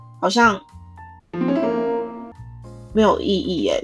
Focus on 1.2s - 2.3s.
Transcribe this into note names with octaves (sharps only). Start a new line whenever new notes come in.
F3
C4
C#4
E4
A#3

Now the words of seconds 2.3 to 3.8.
没有意义哎。